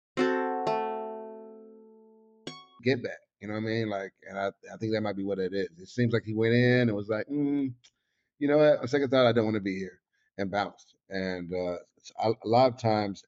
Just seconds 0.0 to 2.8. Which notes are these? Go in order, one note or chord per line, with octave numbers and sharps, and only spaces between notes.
C4 F#4 A4
A3
C#6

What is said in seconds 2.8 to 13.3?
get back. You know what I mean? Like, and I, I think that might be what it is. It seems like he went in and was like, mm, you know what? On second thought, I don't want to be here, and bounced. And uh, it's a, a lot of times,